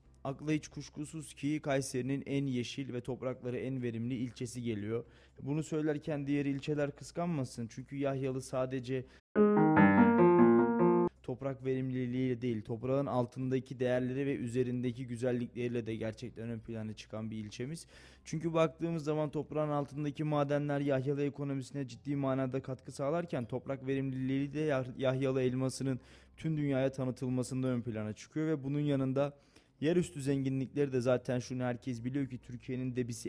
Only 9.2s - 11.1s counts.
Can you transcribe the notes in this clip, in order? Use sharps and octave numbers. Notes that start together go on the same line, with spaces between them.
G#3
D#3
G2
A#3
F3
A#2
A#3
F3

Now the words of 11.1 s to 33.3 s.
toprak verimliliğiyle değil, toprağın altındaki değerleri ve üzerindeki güzellikleriyle de gerçekten ön plana çıkan bir ilçemiz. Çünkü baktığımız zaman toprağın altındaki madenler Yahyalı ekonomisine ciddi manada katkı sağlarken toprak verimliliği de Yahyalı elmasının tüm dünyaya tanıtılmasında ön plana çıkıyor ve bunun yanında Yerüstü zenginlikleri de zaten şunu herkes biliyor ki Türkiye'nin debisi